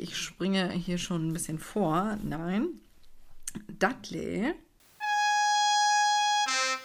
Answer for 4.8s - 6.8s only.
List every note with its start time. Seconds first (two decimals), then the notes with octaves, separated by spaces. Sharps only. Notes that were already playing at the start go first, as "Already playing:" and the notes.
5.02 G#5
6.47 C4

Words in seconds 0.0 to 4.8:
Ich springe hier schon ein bisschen vor. Nein. Dudley